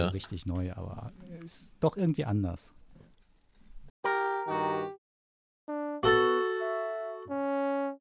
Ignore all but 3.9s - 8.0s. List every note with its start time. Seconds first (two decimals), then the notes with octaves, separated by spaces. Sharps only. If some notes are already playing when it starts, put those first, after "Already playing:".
4.04 G4 A#4
4.48 G2 D#3 F#4 G4
5.68 D4
6.03 B3 F#4 A4 A5
6.61 E5
7.30 C#4